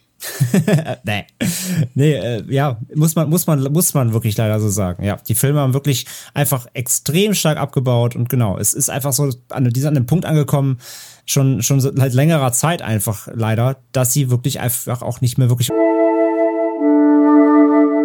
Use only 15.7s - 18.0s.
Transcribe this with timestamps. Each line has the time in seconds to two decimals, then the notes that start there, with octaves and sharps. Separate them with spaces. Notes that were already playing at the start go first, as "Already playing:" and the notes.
Already playing: E4 A4 E5 A5
16.77 D4 A4 E5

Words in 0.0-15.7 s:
nee. Nee, äh, ja, muss man, muss man, muss man wirklich leider so sagen. Ja, die Filme haben wirklich einfach extrem stark abgebaut und genau, es ist einfach so an, die sind an dem Punkt angekommen, schon, schon seit längerer Zeit einfach leider, dass sie wirklich einfach auch nicht mehr wirklich